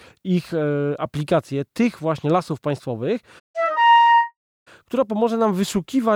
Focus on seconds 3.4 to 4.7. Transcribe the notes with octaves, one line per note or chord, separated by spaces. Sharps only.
E5
D#5
A#5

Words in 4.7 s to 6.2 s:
która pomoże nam wyszukiwać